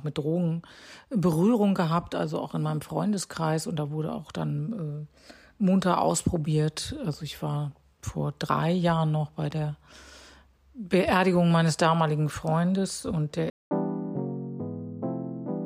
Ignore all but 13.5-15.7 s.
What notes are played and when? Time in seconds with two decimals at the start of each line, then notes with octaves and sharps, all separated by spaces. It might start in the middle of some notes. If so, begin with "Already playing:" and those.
13.71 E3 G3 B3 D4
14.15 C#3 F#3 A#3
14.60 G#2 E3 G#3 B3
15.02 C3 F3 A3 C4 E4
15.46 E3 G3 B3 D4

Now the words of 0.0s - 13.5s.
mit Drogen Berührung gehabt, also auch in meinem Freundeskreis und da wurde auch dann äh, munter ausprobiert. Also ich war vor drei Jahren noch bei der Beerdigung meines damaligen Freundes und der